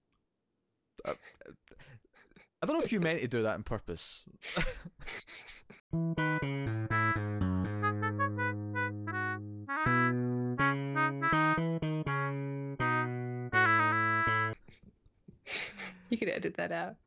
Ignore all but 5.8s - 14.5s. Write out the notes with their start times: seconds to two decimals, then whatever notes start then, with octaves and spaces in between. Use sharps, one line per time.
5.93 E3
6.18 D#3 B4
6.42 C#3
6.66 A2
6.90 A2 E4
7.15 G#2
7.41 F#2
7.64 G#2
7.83 G#4
8.02 A4
8.19 C#5
8.38 B4
8.75 B4
9.07 E4
9.12 F#4
9.68 C#4
9.77 D#4
9.85 B2 E4
10.59 C#3 C#4
10.96 D#4
11.22 E4
11.32 D#3 D#4
11.57 E3
11.82 D#3
12.06 C#3 C#4
12.80 B2 D#4
13.53 A2 F#4
13.66 E4
13.79 D#4
13.92 E4
14.27 A2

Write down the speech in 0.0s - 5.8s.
I don't know if you meant to do that on purpose.